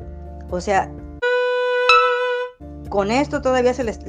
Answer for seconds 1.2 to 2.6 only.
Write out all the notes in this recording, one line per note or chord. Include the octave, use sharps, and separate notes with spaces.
B4
E6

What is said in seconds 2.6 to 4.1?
con esto todavía se